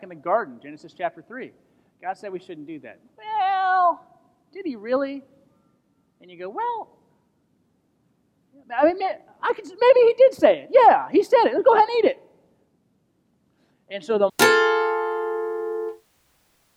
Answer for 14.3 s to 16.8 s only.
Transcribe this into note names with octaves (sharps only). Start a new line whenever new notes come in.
F4 G#4 A4